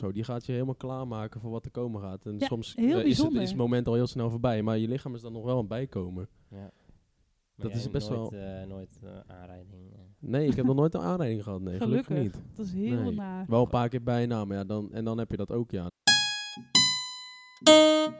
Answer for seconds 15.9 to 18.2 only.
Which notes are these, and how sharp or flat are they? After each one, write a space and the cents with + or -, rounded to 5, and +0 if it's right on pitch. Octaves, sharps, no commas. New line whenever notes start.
G#5 +5
B5 +30
D#4 -5